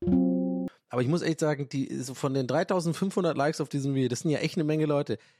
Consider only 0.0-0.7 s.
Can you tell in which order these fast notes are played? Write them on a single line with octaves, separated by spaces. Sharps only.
F4 F#3 C4